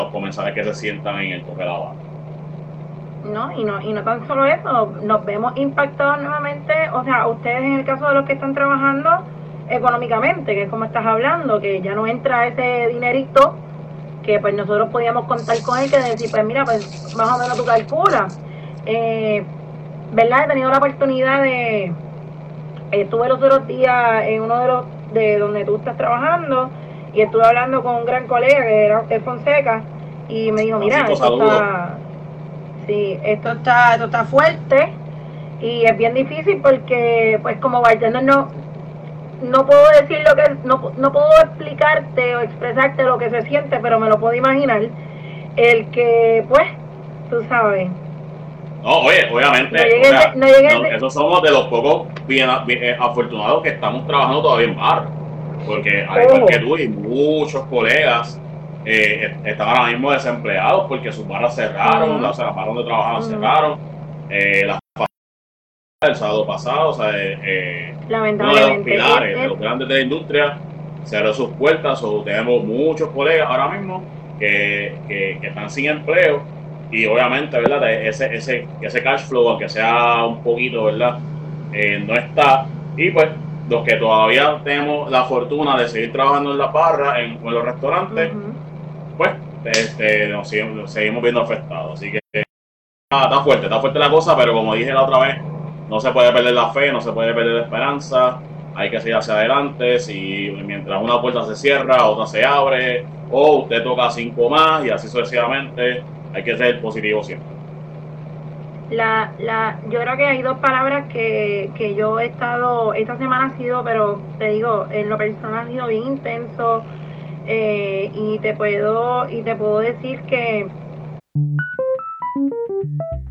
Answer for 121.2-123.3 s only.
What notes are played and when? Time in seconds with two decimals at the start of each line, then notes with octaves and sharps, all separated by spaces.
121.35 D3
121.59 F#6
121.79 C5
121.99 E6
122.22 B5
122.36 C#4
122.52 A#4
122.69 G4
122.83 D3
123.00 E5
123.12 C2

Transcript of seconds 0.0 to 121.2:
los comensales que se sientan en el toque de barra. No, y no, y no tan solo eso, nos vemos impactados nuevamente, o sea, ustedes en el caso de los que están trabajando económicamente, que es como estás hablando, que ya no entra ese dinerito que pues nosotros podíamos contar con él, que decir, pues mira, pues más o menos tú calculas. Eh, ¿Verdad? He tenido la oportunidad de, estuve los otros días en uno de los, de donde tú estás trabajando, y estuve hablando con un gran colega que era es Fonseca, y me dijo, mira, Francisco, esto saludos. está, sí, esto está, esto está fuerte, y es bien difícil porque, pues como bartender no, no puedo decir lo que, no, no puedo explicarte o expresarte lo que se siente, pero me lo puedo imaginar, el que, pues, tú sabes, No, oye, obviamente, No llegué o sea, de- no llegué de- esos somos de los pocos bien, bien, eh, afortunados que estamos trabajando todavía en bar. Porque al igual que tú y muchos colegas eh, están ahora mismo desempleados porque sus barras cerraron, o sea, las barras donde trabajaban Ujú. cerraron. Eh, las el sábado pasado, o sea, eh, eh, uno de los pilares, Es- de los grandes de la industria, cerró sus puertas, o tenemos muchos colegas ahora mismo que, que, que están sin empleo y obviamente, ¿verdad? Ese, ese, ese cash flow, aunque sea un poquito, ¿verdad? Eh, no está. Y pues los que todavía tenemos la fortuna de seguir trabajando en la barra, en, en los restaurantes, pues este, nos, seguimos, nos seguimos viendo afectados. Así que está, está fuerte, está fuerte la cosa, pero como dije la otra vez, no se puede perder la fe, no se puede perder la esperanza, hay que seguir hacia adelante. Si mientras una puerta se cierra, otra se abre, o usted toca cinco más y así sucesivamente, hay que ser positivo siempre. La, la, yo creo que hay dos palabras que, que yo he estado, esta semana ha sido, pero te digo, en lo personal ha sido bien intenso eh, y te puedo y te puedo decir que,